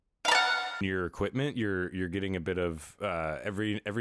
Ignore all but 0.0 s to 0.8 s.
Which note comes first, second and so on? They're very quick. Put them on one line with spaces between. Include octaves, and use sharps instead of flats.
F5 B5 A5 F#5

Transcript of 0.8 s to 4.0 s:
your equipment. You're you're getting a bit of uh, every every